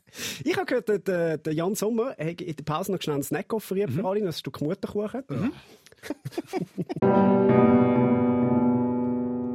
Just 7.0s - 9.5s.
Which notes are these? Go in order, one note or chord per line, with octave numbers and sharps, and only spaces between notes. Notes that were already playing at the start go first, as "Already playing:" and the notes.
B2 G3
B2
B2
B2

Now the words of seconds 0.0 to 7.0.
Ich habe gehört, der, der Jan Sommer hat in der Pause noch schnell einen Snack offeriert für alle, ein Stück Mutterkuchen. Mhm.